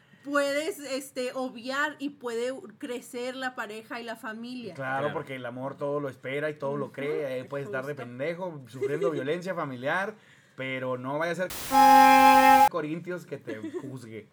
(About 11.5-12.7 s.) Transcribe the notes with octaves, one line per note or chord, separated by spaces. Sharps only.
C4 G#5